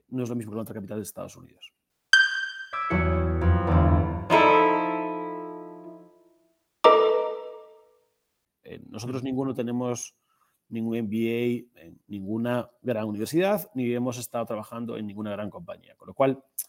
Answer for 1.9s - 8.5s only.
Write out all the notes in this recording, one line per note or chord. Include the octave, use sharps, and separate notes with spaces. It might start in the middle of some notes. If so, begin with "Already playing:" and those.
G6
D6 E6 G#6 B6
E2 F#3 G3 E4 G#4 C#7
F2
G1 E2
F3 D#4 E4 A4
A4 B4 D#5 A#5 D6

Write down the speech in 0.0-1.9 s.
no es lo mismo que levantar capital de Estados Unidos.